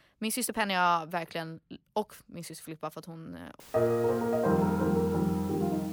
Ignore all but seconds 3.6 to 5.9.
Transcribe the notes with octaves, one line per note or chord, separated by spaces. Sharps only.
A#2 A#3 D#5
A#4
A#2 A#3 C5
A#4
D#5
F2 D#3 G3 A#3 C5
A#4
F2 D#3 G3 A#3 C5
A#4
F2 D#3 G3
F2 D#3 G3 G4
F4
D#4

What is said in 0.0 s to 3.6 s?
min syster Penny har verkligen, och min syster Filippa för att hon är